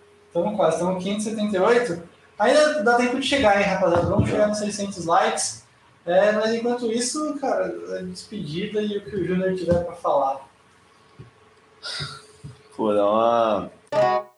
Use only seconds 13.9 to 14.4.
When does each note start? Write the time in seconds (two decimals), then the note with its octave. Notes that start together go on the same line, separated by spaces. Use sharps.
13.92 D4
13.95 G#3
13.98 B4
14.01 F#4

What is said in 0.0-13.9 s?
Estamos quase, estamos 578. Ainda dá tempo de chegar, hein, rapaziada? Vamos chegar nos 600 likes. É, mas enquanto isso, cara, a despedida e o que o Júnior tiver para falar. Pô, dar uma